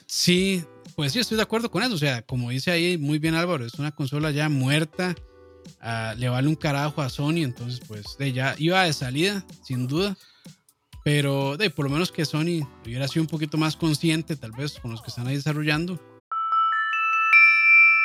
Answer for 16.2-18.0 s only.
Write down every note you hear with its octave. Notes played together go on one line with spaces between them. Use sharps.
E6
E6
A6
E7
E7
D7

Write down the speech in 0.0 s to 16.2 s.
Sí, pues sí, estoy de acuerdo con eso. O sea, como dice ahí muy bien Álvaro, es una consola ya muerta. Ah, le vale un carajo a Sony, entonces pues de ya iba de salida, sin duda. Pero de por lo menos que Sony hubiera sido un poquito más consciente, tal vez con los que están ahí desarrollando,